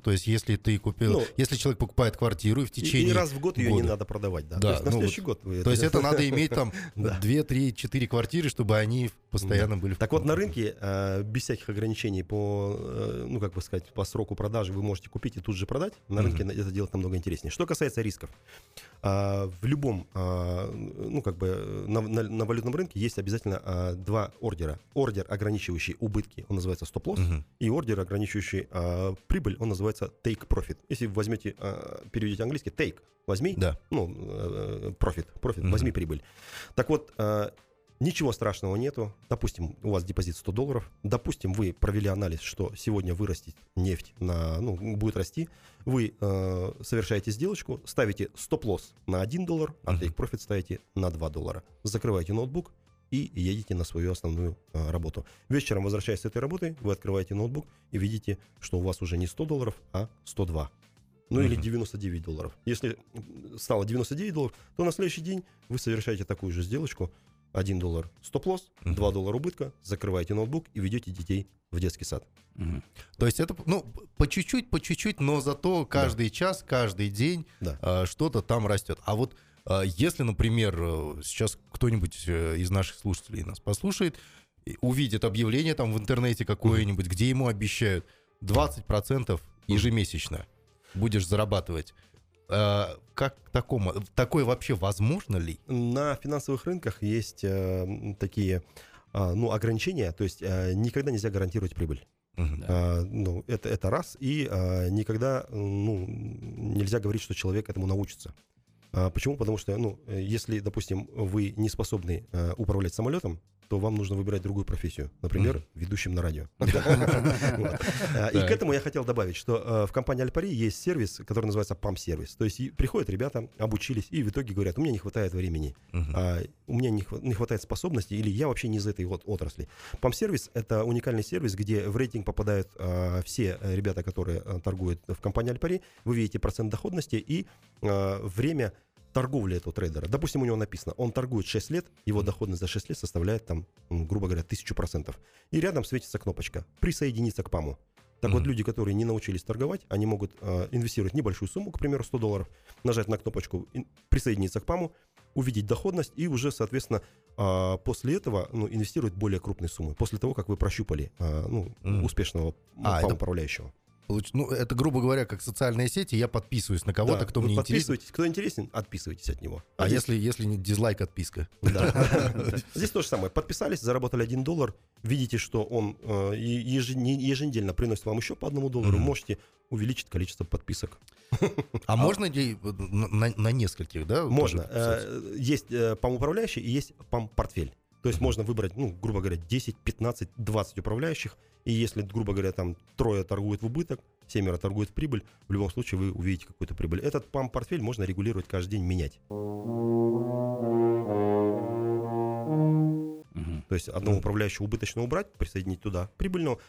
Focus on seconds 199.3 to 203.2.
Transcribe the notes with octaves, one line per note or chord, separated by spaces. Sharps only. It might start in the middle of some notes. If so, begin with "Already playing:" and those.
Already playing: G#2
A#2
B2
A#2
G#2
A#2
A#2
D#3